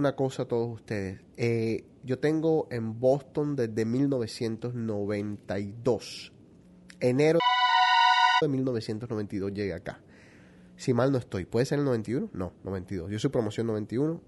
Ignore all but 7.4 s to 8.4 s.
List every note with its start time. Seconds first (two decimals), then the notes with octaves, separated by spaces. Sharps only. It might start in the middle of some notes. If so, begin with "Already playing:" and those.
Already playing: F#5 B5
7.68 A#5
8.10 B5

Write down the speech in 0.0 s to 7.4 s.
una cosa a todos ustedes. Eh, yo tengo en Boston desde 1992. Enero